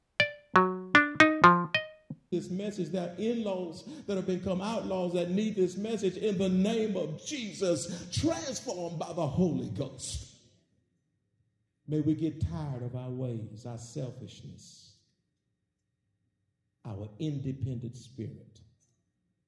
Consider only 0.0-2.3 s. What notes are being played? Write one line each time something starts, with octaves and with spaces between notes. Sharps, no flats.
D5
F#3
D4
D#4
F3
D#5